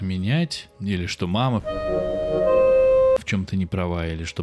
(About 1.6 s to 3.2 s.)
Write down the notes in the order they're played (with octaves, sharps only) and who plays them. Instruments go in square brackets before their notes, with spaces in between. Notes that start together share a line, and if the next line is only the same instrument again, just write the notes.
[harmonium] G2 D#5
D#3 F#3
G2
D#3 F#3
D2 C5